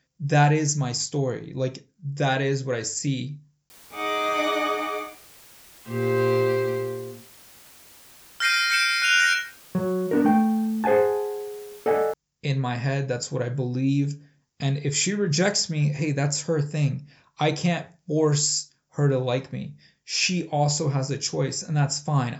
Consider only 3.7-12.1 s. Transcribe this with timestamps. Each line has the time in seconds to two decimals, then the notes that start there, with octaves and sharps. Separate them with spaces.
3.94 D#4 G#4 D#5 F#5 D6
5.89 A#2 G4 C5
8.40 F6 G6 A#6 C7 D7 D#7
8.54 A#6
8.70 F6 G6 C#7 D7 E7
9.02 F#6 D#7 F7
9.20 A#6 D7
9.75 F#3
10.11 B3 D4 A#4
10.25 A3 G5
10.84 G#4 C5 F#5 G#5 A5
11.86 A4 D5 D#5 F#5 G#5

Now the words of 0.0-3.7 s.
That is my story. Like, that is what I see